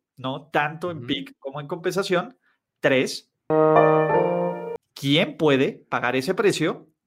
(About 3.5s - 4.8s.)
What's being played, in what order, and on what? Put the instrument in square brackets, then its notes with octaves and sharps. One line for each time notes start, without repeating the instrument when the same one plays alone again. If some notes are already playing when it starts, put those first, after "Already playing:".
Already playing: [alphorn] D#3 [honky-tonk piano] D#5
[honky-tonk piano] D5
A4
[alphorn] F3 [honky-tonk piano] A#4